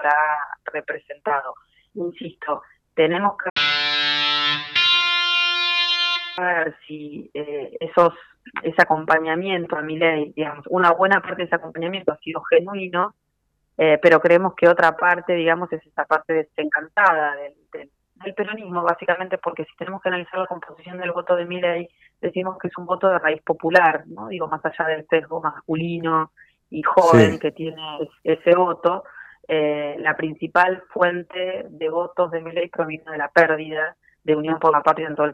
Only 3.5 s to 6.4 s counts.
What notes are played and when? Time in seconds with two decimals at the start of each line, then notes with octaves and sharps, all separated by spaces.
3.57 D3
4.76 F4